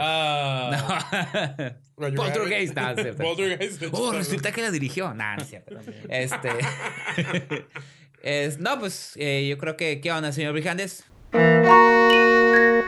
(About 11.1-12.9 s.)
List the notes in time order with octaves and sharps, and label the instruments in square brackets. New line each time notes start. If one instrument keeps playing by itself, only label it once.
[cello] E3 [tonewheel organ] A#3
[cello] F#4 [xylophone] F5 A#5 C#6
[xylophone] D#7 F#7
G#6 A#6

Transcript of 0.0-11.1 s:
Ah. No. Poltergeist, no, cierto. Poltergeist. Oh, resulta que la dirigió. Nah, no es cierto. Este. es, no, pues eh, yo creo que, ¿qué onda, señor Brijandes?